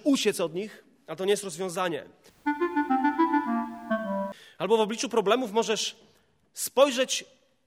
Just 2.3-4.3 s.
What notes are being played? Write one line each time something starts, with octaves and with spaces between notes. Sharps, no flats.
D4
F4
D4
C4
D4
E4
D4
A#3
A3
G3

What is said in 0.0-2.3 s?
uciec od nich, a to nie jest rozwiązanie.